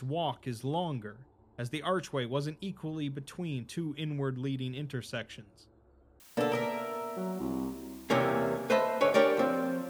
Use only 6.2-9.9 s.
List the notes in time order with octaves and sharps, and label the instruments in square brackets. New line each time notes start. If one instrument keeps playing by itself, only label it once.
[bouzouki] D3 A4 [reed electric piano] A#3 B3 D4
[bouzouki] A#4 D#5 E5
[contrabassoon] F#3
C2
[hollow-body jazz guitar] E2 C3 E3 G3 A#3 C#4
B4 C5 D#5 E5 A5 B5
G#2 D3 C#4 B4 C#5
D4 G4 A#4 C#5 D5
F3 C4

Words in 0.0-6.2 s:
walk is longer, as the archway wasn't equally between two inward leading intersections.